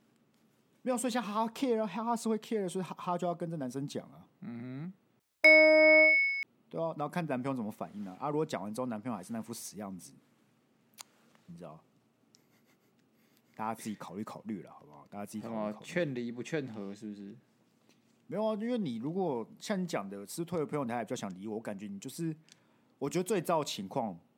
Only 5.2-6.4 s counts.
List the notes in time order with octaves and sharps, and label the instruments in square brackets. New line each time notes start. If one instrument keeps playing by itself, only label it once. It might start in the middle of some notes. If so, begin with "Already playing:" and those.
[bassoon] D#4 [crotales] C#7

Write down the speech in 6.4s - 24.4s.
对啊，然后看男朋友怎么反应啊，啊，如果讲完之后男朋友还是那副死样子，你知道，大家自己考虑考虑了，好不好？大家自己考虑考虑，劝离不劝和，是不是？没有啊，因为你如果像你讲的是退了朋友，他还比较想理我，我感觉你就是。我觉得最糟的情况，